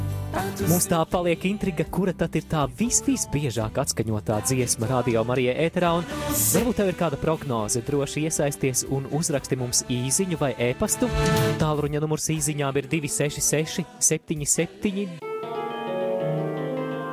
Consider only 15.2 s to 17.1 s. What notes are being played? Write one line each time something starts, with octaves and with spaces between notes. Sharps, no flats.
A4
A#3
G#4
D#5
F#3
A3
D#3
G4
C4
C5
A#3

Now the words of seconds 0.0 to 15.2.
Mums tā paliek intriga, kura tad ir tā vis, visbiežāk atskaņotā dziesma radio Marijai ēterā, varbūt tev ir kāda prognoze, droši iesaisties un uzraksti mums īziņu vai e-pastu. Tālruņa numurs īziņām ir 266 77